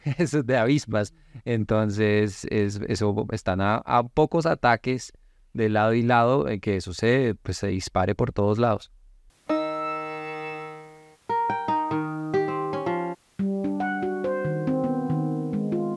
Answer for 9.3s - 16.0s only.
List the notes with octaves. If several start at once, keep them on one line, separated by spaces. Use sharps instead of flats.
D#3 D#4 E6
A#4
G5
D#4
D#3
G4
C4
C#4
F3
G3
D4
F#5
F#4
C5
D#3
C4
B3
D#3
G#3
F4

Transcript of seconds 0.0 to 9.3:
es de avispas, entonces es, eso están a, pocos ataques de lado y lado, en que eso se, pues, se dispare por todos lados.